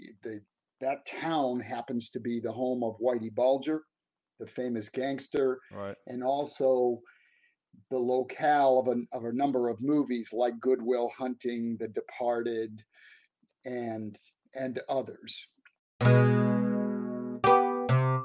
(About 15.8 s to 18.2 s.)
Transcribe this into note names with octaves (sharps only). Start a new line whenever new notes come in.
B2 G#3
B3 G4
C3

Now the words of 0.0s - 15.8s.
the that town happens to be the home of Whitey Bulger, the famous gangster, right. and also the locale of a, of a number of movies like Good Will Hunting, The Departed, and and others.